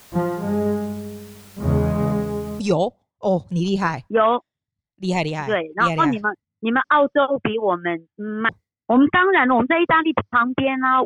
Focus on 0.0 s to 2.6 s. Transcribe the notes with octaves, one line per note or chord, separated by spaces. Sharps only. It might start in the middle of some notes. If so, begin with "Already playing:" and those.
F3
G2 G#3
E2 C#3 G#3